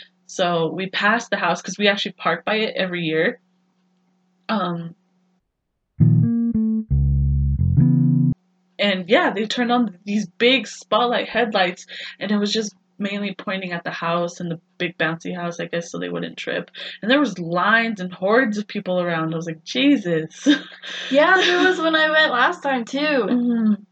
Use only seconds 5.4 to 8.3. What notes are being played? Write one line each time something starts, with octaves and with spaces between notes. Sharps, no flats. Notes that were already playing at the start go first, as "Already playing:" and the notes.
A#2 D#3 F3
A#3
A3
C#2
F1
C#3 E3 G#3 B3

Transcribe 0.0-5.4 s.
So we passed the house because we actually park by it every year. Um,